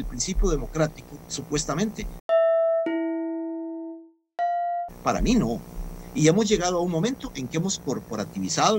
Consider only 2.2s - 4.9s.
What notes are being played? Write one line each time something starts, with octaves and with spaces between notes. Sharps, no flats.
E5
E4
F5